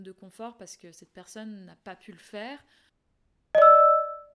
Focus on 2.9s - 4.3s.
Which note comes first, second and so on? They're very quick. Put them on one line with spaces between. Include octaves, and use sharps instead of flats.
D#5 D5 E6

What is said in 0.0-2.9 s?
de confort parce que cette personne n'a pas pu le faire,